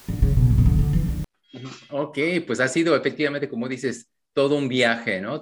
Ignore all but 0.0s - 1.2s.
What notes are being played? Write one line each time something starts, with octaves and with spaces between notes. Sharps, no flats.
D3
C#3
B2
A2
C#3
D3
D3
E3
D3